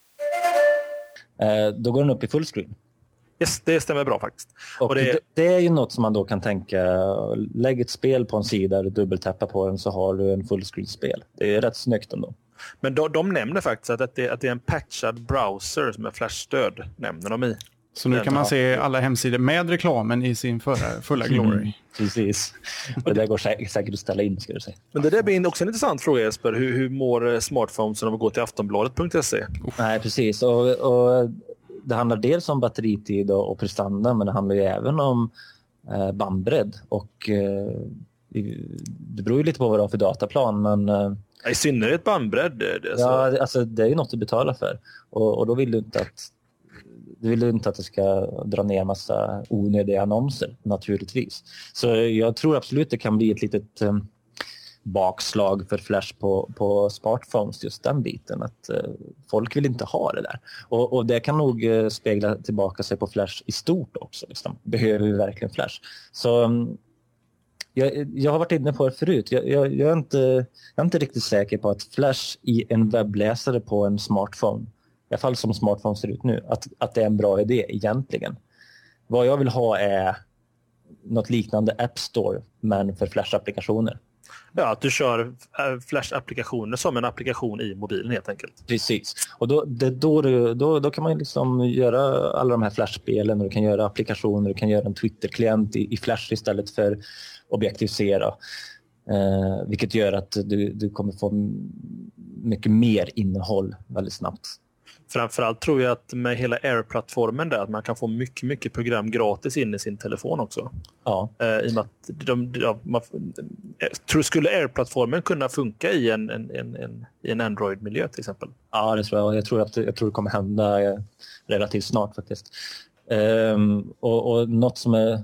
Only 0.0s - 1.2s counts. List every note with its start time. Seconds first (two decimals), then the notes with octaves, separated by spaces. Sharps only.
0.20 D5
0.31 F5
0.42 F5
0.54 D5